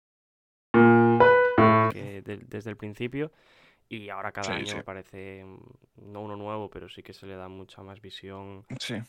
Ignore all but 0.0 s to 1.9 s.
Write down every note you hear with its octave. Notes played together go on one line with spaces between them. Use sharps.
A#2
B4
A2